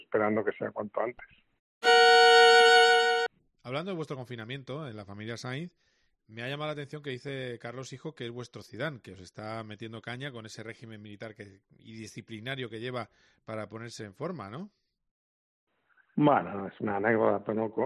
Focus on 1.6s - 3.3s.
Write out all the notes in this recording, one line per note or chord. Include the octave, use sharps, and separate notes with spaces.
A#4 F#5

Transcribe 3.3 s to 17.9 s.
Hablando de vuestro confinamiento en la familia Sainz, me ha llamado la atención que dice Carlos Hijo que es vuestro Zidane, que os está metiendo caña con ese régimen militar que, y disciplinario que lleva para ponerse en forma, ¿no? Bueno, es una anécdota, ¿no?